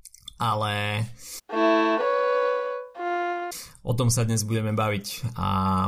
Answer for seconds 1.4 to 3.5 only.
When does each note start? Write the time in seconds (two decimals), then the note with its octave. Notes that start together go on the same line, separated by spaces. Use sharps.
1.52 A3 E4
2.00 B4 C#5
2.98 F4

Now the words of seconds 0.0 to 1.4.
ale